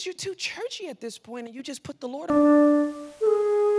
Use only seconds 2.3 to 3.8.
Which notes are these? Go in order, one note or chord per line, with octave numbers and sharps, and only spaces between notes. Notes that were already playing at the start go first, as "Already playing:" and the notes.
Already playing: D4
A4
G#4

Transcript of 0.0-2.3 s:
you're too churchy at this point and you just put the Lord